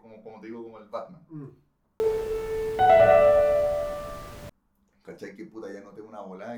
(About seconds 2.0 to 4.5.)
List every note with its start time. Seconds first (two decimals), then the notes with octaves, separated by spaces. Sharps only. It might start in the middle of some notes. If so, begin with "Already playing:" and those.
Already playing: A4
2.79 F#5
2.89 E5
3.00 D5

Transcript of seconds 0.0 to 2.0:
Como, como te digo, como el Batman. Mm.